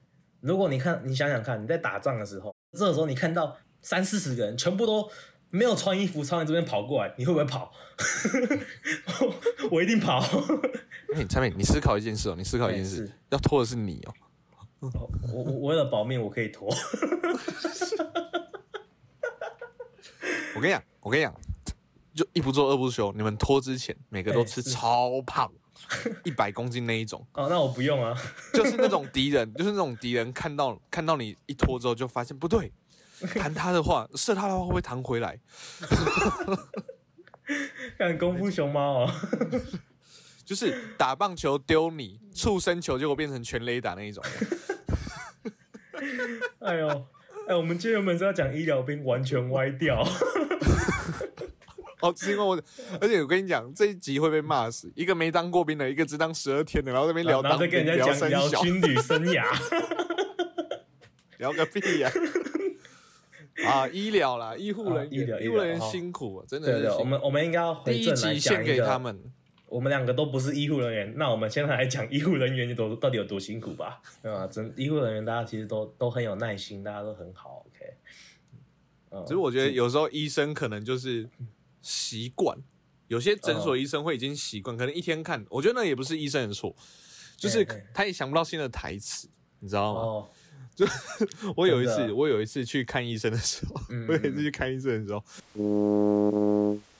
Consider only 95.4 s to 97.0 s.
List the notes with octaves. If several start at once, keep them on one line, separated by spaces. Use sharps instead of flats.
G#2
G#2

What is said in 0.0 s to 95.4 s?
如果你看，你想想看，你在打仗的时候，这个时候你看到三四十个人全部都没有穿衣服朝你这边跑过来，你会不会跑？我我一定跑。哎，产品，你思考一件事哦，你思考一件事要拖的是你哦。哦我我我为了保命，我可以拖。我跟你讲，我跟你讲，就一不做二不休。你们拖之前，每个都吃超胖，一百公斤那一种， 哦，那我不用啊。就是那种敌人，就是那种敌人看到看到你一拖之后，就发现不对，弹他的话，射他的话会不会弹回来？看功夫熊猫哦。就是打棒球丢你，畜生球结果变成全雷打那一种。哎呦，哎，我们今天原本是要讲医疗兵，完全歪掉。哦，是因为我，而且我跟你讲，这一集会被骂死。一个没当过兵的，一个只当十二天的，然后那边聊然后当兵、再跟人家讲聊军旅生涯。聊个屁呀、啊！医疗啦，医护人医疗医护人员辛苦啊，真的对对，是。我们我们应该要回第一正来集讲一个献给他。们。我们两个都不是医护人员，那我们现在来讲医护人员有多到底有多辛苦吧？对吧？真医护人员大家其实都都很有耐心，大家都很好。OK，嗯只是我觉得有时候医生可能就是习惯，有些诊所医生会已经习惯，可能一天看，我觉得那也不是医生的错，就是他也想不到新的台词，你知道吗？哦，我有一次，我有一次去看医生的时候，嗯 我有一次去看医生的时候，